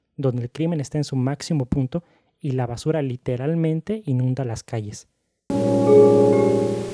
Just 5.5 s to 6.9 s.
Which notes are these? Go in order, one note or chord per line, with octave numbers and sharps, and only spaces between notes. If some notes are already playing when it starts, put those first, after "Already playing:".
Already playing: A#1 G#2 G3 C#4
G#4
G4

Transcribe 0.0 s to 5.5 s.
donde el crimen está en su máximo punto y la basura literalmente inunda las calles.